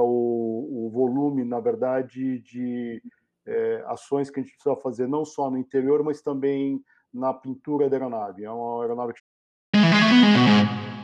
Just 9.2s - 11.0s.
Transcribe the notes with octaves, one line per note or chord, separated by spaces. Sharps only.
G#3
E3
G#3
A3
B3
G#3
B2
G#2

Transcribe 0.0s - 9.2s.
o volume, na verdade, de é, ações que a gente precisa fazer não só no interior, mas também na pintura da aeronave. É uma aeronave que